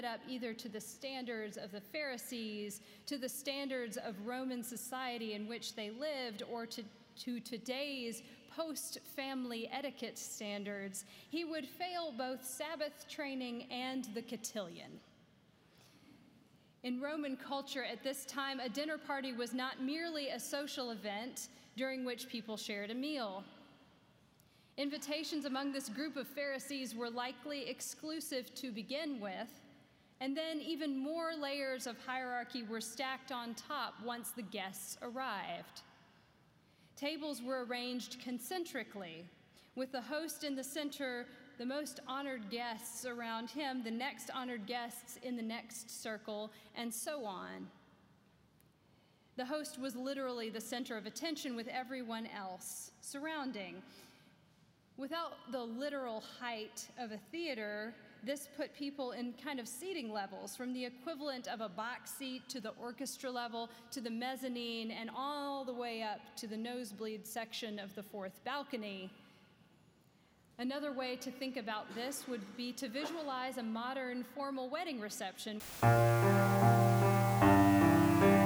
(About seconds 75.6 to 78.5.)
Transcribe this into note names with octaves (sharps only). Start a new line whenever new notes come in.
A#2
G3
A#2
G3
G2
E3
G3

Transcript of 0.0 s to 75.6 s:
up either to the standards of the Pharisees, to the standards of Roman society in which they lived, or to, to today's Post family etiquette standards, he would fail both Sabbath training and the cotillion. In Roman culture at this time, a dinner party was not merely a social event during which people shared a meal. Invitations among this group of Pharisees were likely exclusive to begin with, and then even more layers of hierarchy were stacked on top once the guests arrived. Tables were arranged concentrically, with the host in the center, the most honored guests around him, the next honored guests in the next circle, and so on. The host was literally the center of attention with everyone else surrounding. Without the literal height of a theater, this put people in kind of seating levels from the equivalent of a box seat to the orchestra level to the mezzanine and all the way up to the nosebleed section of the fourth balcony. Another way to think about this would be to visualize a modern formal wedding reception